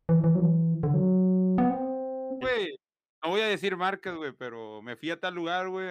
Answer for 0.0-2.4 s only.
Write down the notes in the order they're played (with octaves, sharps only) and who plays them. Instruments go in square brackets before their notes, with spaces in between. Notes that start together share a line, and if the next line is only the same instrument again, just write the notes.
[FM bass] E3
E3
F#3
E3
D3
F#3
B3
C4